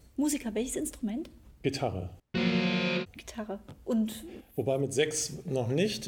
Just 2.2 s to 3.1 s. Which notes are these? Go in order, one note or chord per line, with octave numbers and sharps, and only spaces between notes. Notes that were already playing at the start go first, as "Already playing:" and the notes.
F3 F#3 A#3 F#4 C5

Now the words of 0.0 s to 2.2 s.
Musiker, welches Instrument? Gitarre.